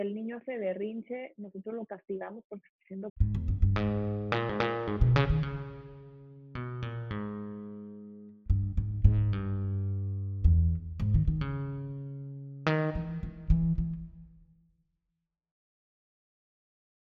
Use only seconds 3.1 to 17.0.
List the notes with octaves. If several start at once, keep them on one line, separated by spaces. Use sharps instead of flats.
G#2
E2
G2
G2
G#2
A#2
G#2
A#2
G#2
B2
C#3
D#3
C#3
B2
A#2
G#2
G2
G#2
G#2
G2
E2
G#2
D#3
D#3
C#3
D#3
E3
E3
E3
E3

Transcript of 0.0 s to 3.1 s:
el niño se berrinche, nosotros lo castigamos porque está haciendo